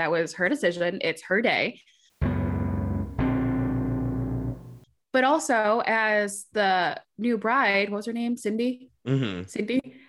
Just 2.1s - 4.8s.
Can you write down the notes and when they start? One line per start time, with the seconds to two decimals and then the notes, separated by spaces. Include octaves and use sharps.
2.21 C#2 F#2 A2 B3
3.18 A#1 B2 D3 C4